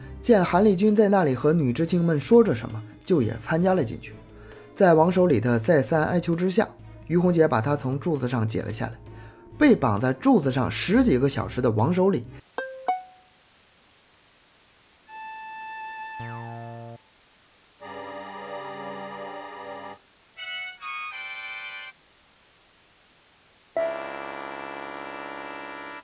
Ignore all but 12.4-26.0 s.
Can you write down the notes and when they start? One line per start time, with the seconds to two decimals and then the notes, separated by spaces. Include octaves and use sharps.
12.58 C5
12.88 F#5
15.10 A5
16.20 A#2
17.82 G2 C#3 G3 G#4 D5 A#5
20.38 E5 F#5
20.80 A#3 F#4 C#5 C#6 D#6
21.11 A4 B4 C5 D5 G5
23.77 C#2 D4 E4 A#4 E5